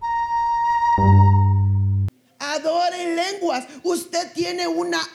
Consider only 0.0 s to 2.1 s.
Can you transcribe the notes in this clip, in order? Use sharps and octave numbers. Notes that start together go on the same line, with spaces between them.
A#5
G2